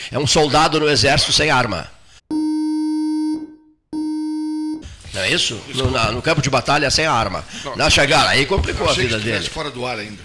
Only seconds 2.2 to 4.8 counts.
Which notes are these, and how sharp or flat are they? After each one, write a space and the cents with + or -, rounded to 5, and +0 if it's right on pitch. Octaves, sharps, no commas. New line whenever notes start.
D#4 -15
D#4 -15